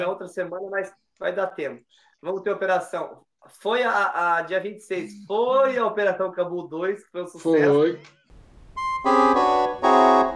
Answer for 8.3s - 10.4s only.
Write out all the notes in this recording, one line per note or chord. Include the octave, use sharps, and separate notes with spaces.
C6
C4 C#4 G4 G#4 B5
D4 F#4 B4 C#5
C4 E4 F#4 G#4 C#5 A#5